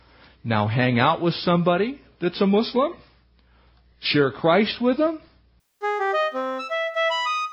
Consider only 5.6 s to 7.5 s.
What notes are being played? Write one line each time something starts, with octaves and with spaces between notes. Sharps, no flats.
G#4
G4
D#5
C4
E6
E5
E5
B5
D#6